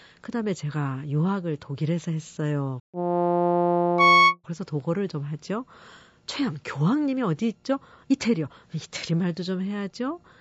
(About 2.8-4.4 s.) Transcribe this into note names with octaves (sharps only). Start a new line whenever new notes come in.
F3
C#6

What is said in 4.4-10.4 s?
그래서 독어를 좀 하죠. 최양, 교황님이 어디 있죠? 이태리요. 이태리 말도 좀 해야죠.